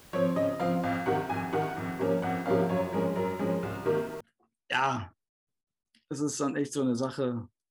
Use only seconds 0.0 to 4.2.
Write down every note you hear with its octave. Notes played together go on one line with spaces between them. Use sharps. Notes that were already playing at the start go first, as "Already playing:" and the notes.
F3 C4 C#5
C#3 D#5
F3 C4 F5
F2 F5
C3 D#3 F#5
F2 G#5
C3 D#3 F#5
F2
C3 F3 A#3 C#4
F2 F#5
C3 F3 A#3 C#4 F5
F#2 C#5
F3 G#3 C#4 A#4
F#2 A#4
F3 G#3 C#4
C2
C3 D#3 A#3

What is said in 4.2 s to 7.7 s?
ja, es ist dann echt so eine Sache